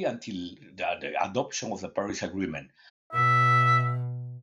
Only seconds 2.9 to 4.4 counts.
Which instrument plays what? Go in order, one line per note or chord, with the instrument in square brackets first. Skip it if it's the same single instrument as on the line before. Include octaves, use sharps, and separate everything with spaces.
[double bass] B2 [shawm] E5